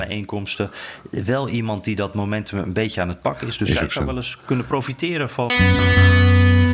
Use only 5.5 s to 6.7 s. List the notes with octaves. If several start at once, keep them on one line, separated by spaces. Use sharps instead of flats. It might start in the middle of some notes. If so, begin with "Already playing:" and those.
Already playing: B3
F#2
F#2
F#2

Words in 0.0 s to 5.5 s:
bijeenkomsten. Wel iemand die dat momentum een beetje aan het pakken is. Dus Is zij zou zo. wel eens kunnen profiteren van.